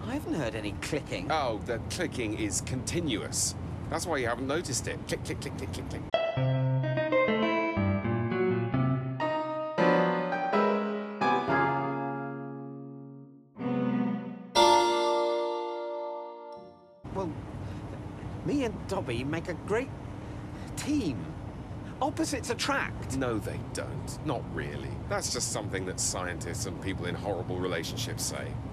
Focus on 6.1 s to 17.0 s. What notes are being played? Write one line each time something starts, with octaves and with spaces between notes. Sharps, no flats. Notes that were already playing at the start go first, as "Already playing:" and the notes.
E5
C3
D#4
D#4
C5
A3
E4
G2
A#2
F#3
A#2
C3
D#4 A#5
F3 F#3 B3 C#4 D4
G5
G#3 C#4 A#4 B4 E5
C3 B3 G#5 D6
C#3 A#3 F4 G#4
C3 F#3 G#3 B3
A#3 D4 F4 A#4 D6